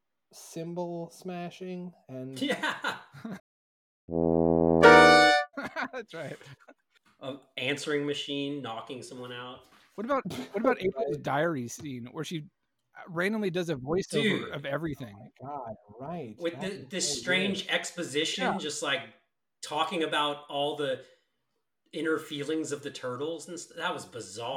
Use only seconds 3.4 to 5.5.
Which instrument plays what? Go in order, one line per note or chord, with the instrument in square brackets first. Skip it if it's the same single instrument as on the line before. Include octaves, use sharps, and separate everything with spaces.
[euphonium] E2
[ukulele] D#4 A#4 B4 [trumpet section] D5 F#5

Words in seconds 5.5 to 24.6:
That's right. a answering machine knocking someone out. What about what about April's diary scene where she uh, randomly does a voiceover Dude. of everything? Oh God, right? with the, this so strange exposition, Yeah. just like talking about all the inner feelings of the turtles and st- that was bizarre.